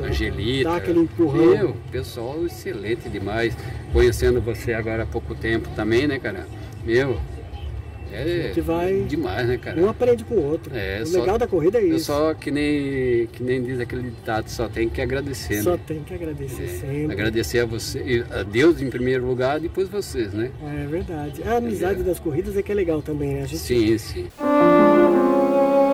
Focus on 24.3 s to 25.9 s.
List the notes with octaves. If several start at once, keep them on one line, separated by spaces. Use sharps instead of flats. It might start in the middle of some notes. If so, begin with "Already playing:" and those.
C4 D4
F3
G#3
F4
C4 C#4